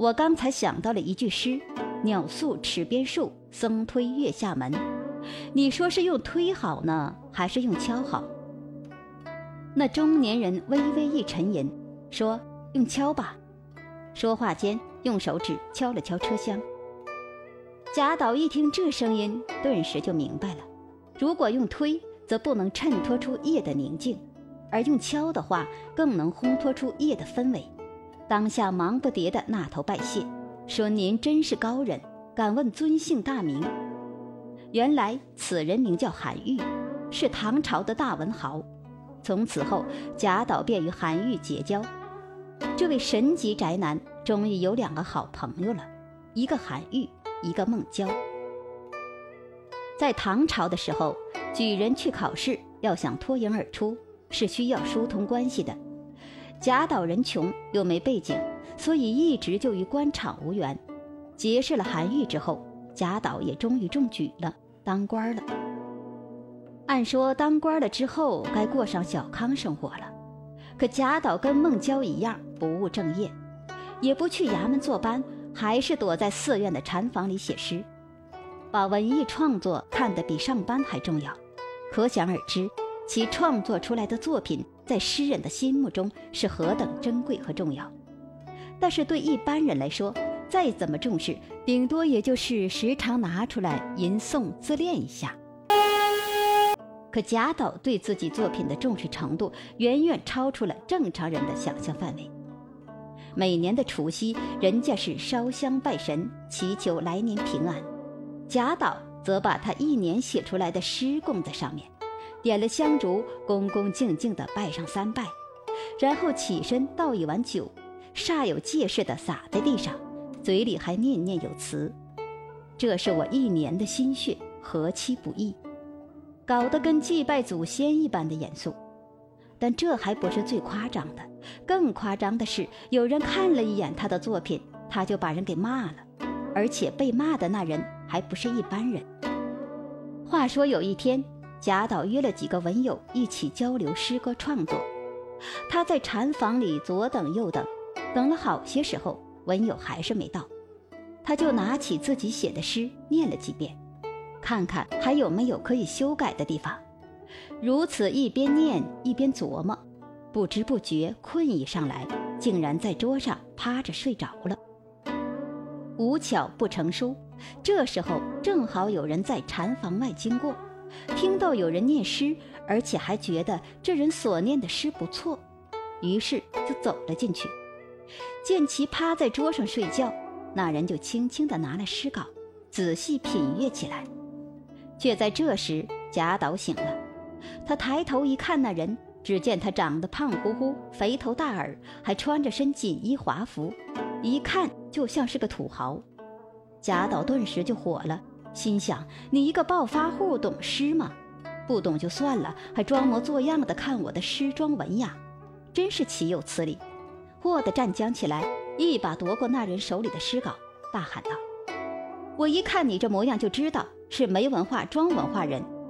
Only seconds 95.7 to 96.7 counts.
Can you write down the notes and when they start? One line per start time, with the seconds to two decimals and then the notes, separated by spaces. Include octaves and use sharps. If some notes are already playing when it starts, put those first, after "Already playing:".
Already playing: G#4
96.18 G#4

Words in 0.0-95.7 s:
我刚才想到了一句诗：‘鸟宿池边树，僧推月下门。’你说是用推好呢，还是用敲好？”那中年人微微一沉吟，说：“用敲吧。”说话间，用手指敲了敲车厢。贾岛一听这声音，顿时就明白了：如果用推，则不能衬托出夜的宁静；而用敲的话，更能烘托出夜的氛围。当下忙不迭的那头拜谢，说：“您真是高人，敢问尊姓大名？”原来此人名叫韩愈，是唐朝的大文豪。从此后，贾岛便与韩愈结交。这位神级宅男终于有两个好朋友了，一个韩愈，一个孟郊。在唐朝的时候，举人去考试，要想脱颖而出，是需要疏通关系的。贾岛人穷又没背景，所以一直就与官场无缘。结识了韩愈之后，贾岛也终于中举了，当官了。按说当官了之后，该过上小康生活了。可贾岛跟孟郊一样不务正业，也不去衙门坐班，还是躲在寺院的禅房里写诗，把文艺创作看得比上班还重要。可想而知，其创作出来的作品在诗人的心目中是何等珍贵和重要。但是对一般人来说，再怎么重视，顶多也就是时常拿出来吟诵自恋一下。